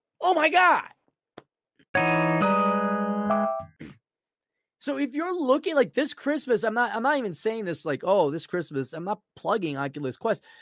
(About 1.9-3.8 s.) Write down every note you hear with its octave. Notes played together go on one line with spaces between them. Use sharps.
E3 D#4 C#5 F#5
G3 G#3 B4 D5 A#5 D#6
E5 G5 D6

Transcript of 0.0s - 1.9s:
Oh my God.